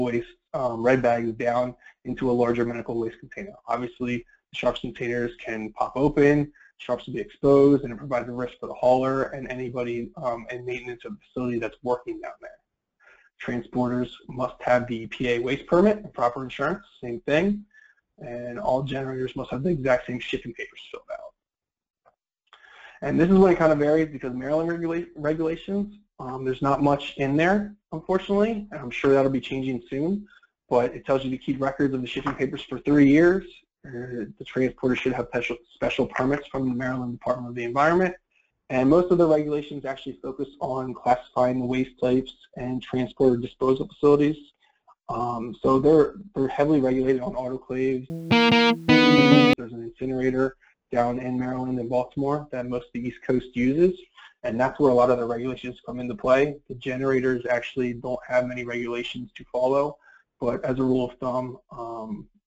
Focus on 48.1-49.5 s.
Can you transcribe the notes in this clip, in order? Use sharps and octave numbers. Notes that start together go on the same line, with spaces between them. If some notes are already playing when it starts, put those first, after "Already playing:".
Already playing: E3
A#3
A#3
D#3 B3
D3
C#3
D3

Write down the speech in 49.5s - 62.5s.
There's an incinerator down in Maryland and Baltimore that most of the East Coast uses. And that's where a lot of the regulations come into play. The generators actually don't have many regulations to follow. But as a rule of thumb, um,